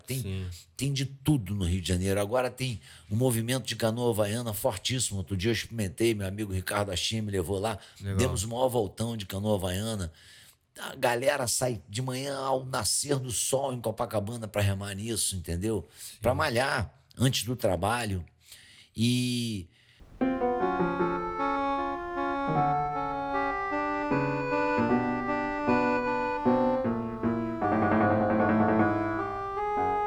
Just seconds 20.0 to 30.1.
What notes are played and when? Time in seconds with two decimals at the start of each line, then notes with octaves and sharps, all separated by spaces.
20.21 C4 F4
20.41 B3
20.60 F#3 C#4
20.79 F3
20.99 F3 A4
21.39 C#4
21.78 F4
22.16 C#4
22.47 D#3
22.55 D3 A4
22.95 C#4
23.33 G4
23.72 D4
24.11 C#3 B4
24.51 D4
24.77 A#2
24.89 B2 G4
25.28 D4
25.67 B2 B4
26.06 D4
26.45 B2 C4
26.84 A#2 A3
27.23 A#2 E4
27.61 G#2 G4
27.72 A2
27.82 G#2
27.91 A2
28.00 G#2 C4
28.10 A2
28.20 G#2
28.30 A2
28.39 G#2 A3
28.49 A2
28.60 G#2
28.68 A2
28.79 G#2 E4
29.18 G4
29.56 G#4
29.77 F#2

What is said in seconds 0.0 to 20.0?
Tem, tem de tudo no Rio de Janeiro. Agora tem um movimento de canoa havaiana fortíssimo. Outro dia eu experimentei, meu amigo Ricardo Achim me levou lá. Legal. Demos o maior voltão de canoa havaiana. A galera sai de manhã ao nascer do sol em Copacabana para remar nisso, entendeu? Para malhar antes do trabalho. E,